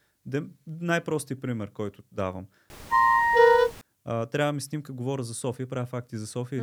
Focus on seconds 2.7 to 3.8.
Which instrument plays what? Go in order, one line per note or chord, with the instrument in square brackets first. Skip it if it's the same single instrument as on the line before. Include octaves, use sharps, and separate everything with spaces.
[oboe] A#5 [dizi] C6
[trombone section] A#4 [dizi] B4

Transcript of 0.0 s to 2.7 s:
Де, най-простият пример, който давам.